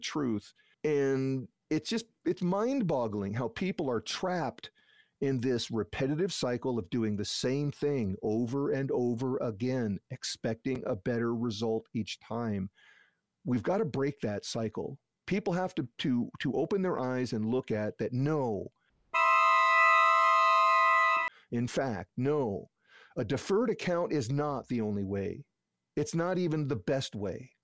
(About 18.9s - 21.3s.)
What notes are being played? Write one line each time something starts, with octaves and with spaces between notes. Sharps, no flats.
E5 B5 C6 D#6 E6